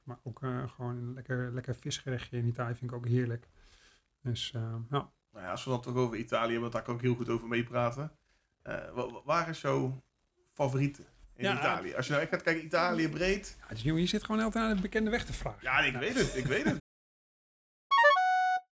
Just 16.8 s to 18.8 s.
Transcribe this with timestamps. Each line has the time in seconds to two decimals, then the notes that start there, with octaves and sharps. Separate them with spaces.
17.91 C#6
17.98 A#5
18.04 D5
18.10 C#6
18.16 F#5